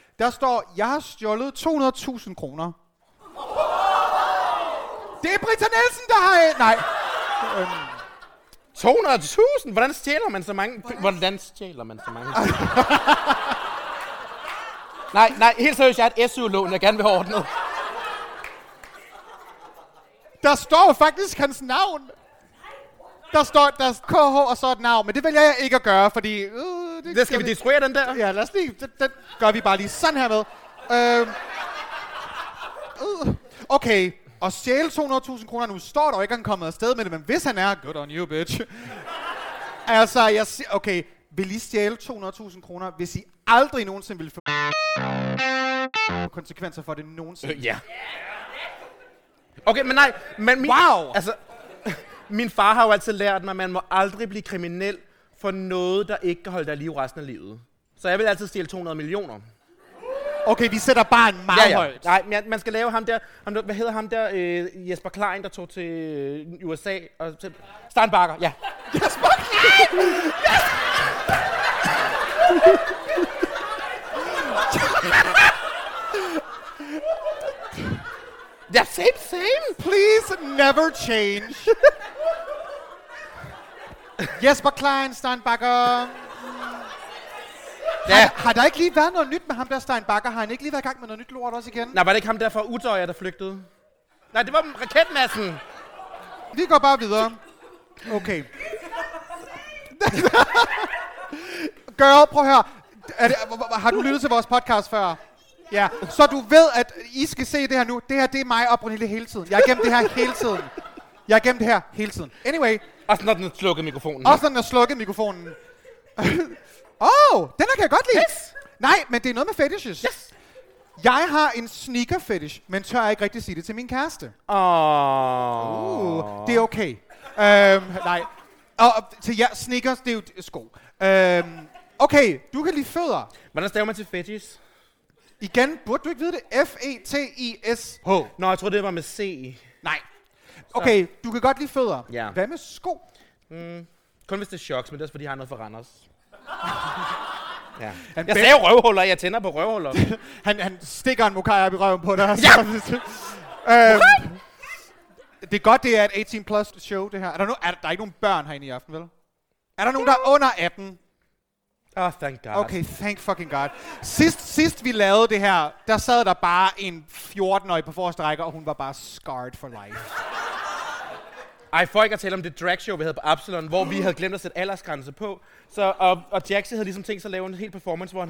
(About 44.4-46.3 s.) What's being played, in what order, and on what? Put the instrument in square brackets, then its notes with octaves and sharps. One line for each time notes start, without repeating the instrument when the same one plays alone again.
[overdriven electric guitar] D3
D#5
C2
C4
A4
F2